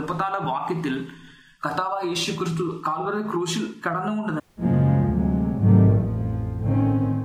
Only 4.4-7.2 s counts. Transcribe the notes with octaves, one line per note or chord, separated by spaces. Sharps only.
F#2 A#2 C#3 F3 G#3 A#3
D2 C3 F#3 G#3
G#2 C3 D#3 F#3 G3 A3
A1 F2 F3
A2 D3 D#3 C4 C#4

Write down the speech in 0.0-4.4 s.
മുപ്പത്തിനാലാം വാക്യത്തിൽ കർത്താവായ യേശു ക്രിസ്തു കാൽവറി ക്രൂശിൽ കടന്നുകൊണ്ട്